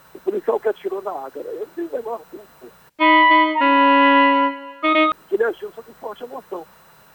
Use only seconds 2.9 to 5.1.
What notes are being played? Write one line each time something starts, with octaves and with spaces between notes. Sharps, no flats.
D#4 B5
D#4
A#5
C#4 B5
D#4 D#6
D#4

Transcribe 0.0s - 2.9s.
O policial que atirou na Ágata, eu tenho o menor dúvida